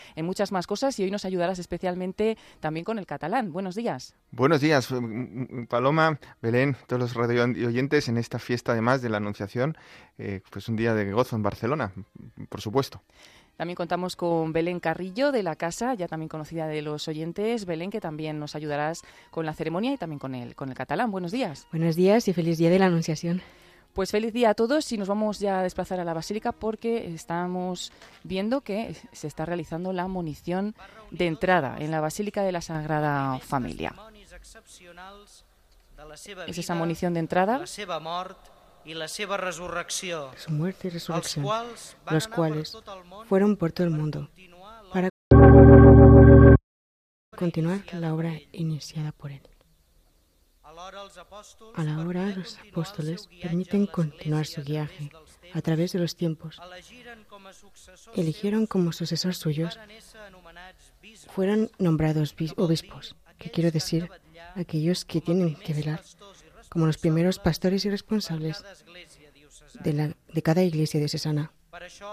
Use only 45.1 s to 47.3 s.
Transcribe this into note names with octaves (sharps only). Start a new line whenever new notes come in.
D2 A#2 C#4 G4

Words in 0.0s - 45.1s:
en muchas más cosas y hoy nos ayudarás especialmente también con el catalán. Buenos días. Buenos días, Paloma, Belén, todos los radio oyentes en esta fiesta además de la Anunciación, eh, pues un día de gozo en Barcelona, por supuesto. También contamos con Belén Carrillo de la casa, ya también conocida de los oyentes. Belén, que también nos ayudarás con la ceremonia y también con el, con el catalán. Buenos días. Buenos días y feliz día de la Anunciación. Pues feliz día a todos y nos vamos ya a desplazar a la Basílica porque estamos viendo que se está realizando la munición de entrada en la Basílica de la Sagrada Familia. Es esa munición de entrada y la Su muerte y resurrección, los cuales fueron por todo el mundo para